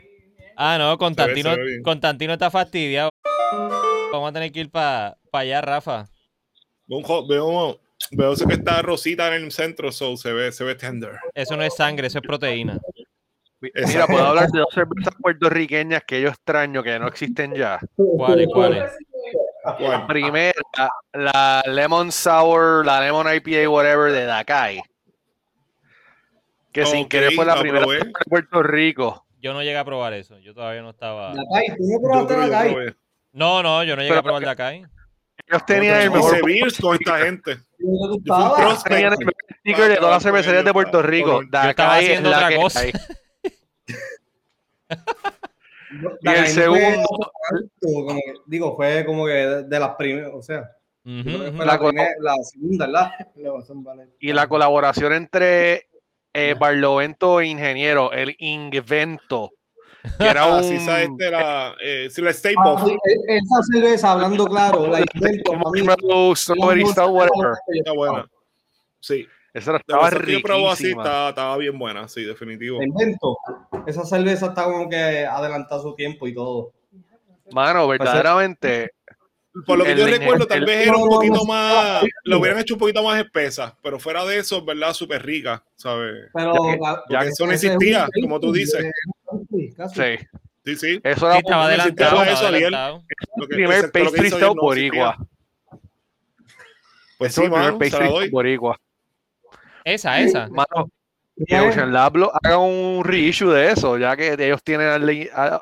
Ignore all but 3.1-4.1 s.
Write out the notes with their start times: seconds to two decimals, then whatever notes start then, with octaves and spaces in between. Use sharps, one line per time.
3.26 D5 D#6
3.39 F5
3.52 G#3
3.70 B4 D6
3.83 A4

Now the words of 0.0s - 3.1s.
Ah, no, Constantino. Constantino está fastidiado.